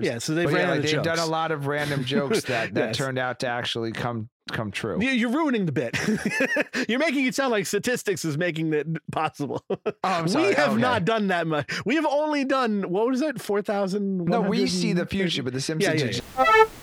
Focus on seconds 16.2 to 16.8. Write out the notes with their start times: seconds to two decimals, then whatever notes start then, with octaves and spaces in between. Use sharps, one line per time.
16.38 C4
16.43 E5
16.49 A4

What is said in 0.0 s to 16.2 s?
yeah, so they've yeah, like, they've done a lot of random jokes that that Yes. turned out to actually come come true. You- You're ruining the bit. You're making it sound like statistics is making it possible. Oh, I'm sorry. we have Okay. not done that much. We have only done what was it, four thousand? No, we see the future, but the Simpsons yeah, is yeah.